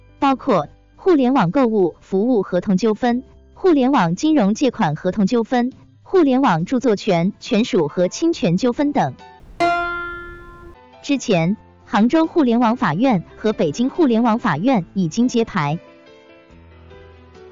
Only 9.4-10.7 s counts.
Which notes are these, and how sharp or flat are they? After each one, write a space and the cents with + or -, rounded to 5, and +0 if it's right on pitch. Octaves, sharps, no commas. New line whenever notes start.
F4 -10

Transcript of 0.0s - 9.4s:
包括互联网购物服务合同纠纷、互联网金融借款合同纠纷、互联网著作权权属和侵权纠纷等。